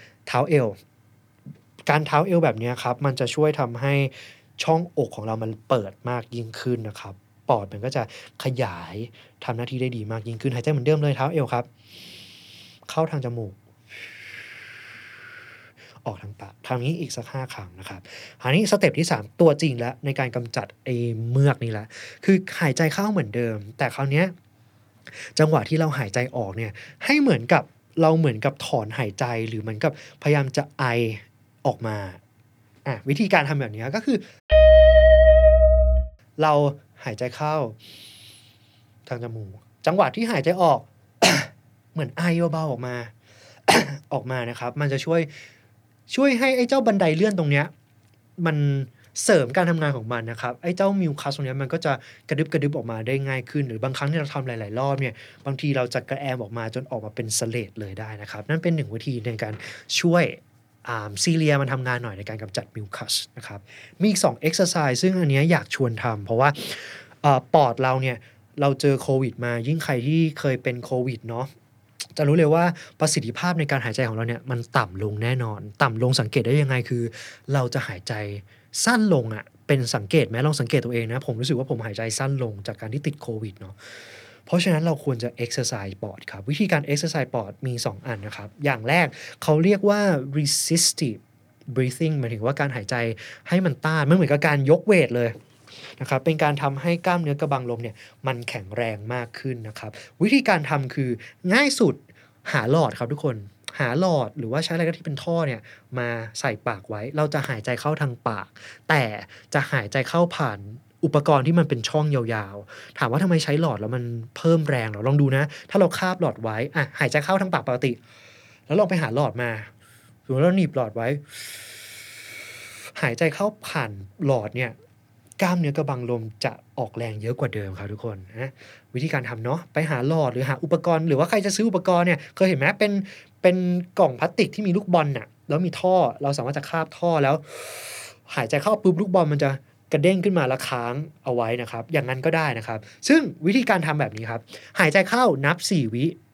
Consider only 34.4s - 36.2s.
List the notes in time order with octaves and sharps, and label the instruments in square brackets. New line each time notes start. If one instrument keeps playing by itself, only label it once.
[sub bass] B1 [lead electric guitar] D#5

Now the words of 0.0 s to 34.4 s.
เท้าเอวการเท้าเอวแบบนี้ครับ มันจะช่วยทำให้ช่องอกของเรามันเปิดมากยิ่งขึ้นนะครับปอดมันก็จะขยายทำหน้าที่ได้ดีมากยิ่งขึ้น หายใจเหมือนเดิมเลยเท้าเอวครับเข้าทางจมูกออกทางปากทำนี้อีกสักห้าครั้งนะครับ อันนี้สเต็ปที่ 3 ตัวจริงแล้วในการกำจัดไอ้ เมือกนี่แหละคือหายใจเข้าเหมือนเดิม แต่คราวนี้จังหวะที่เราหายใจออกเนี่ยให้เหมือนกับเราเหมือนกับถอนหายใจหรือเหมือนกับพยายามจะไอออกมาอะวิธีการทำแบบนี้ก็คือ